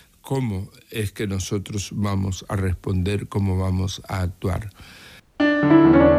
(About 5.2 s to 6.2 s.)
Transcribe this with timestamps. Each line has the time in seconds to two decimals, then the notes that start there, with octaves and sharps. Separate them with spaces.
5.40 D4
5.63 D3
5.70 E4
5.85 E2
5.93 C#4
6.00 D4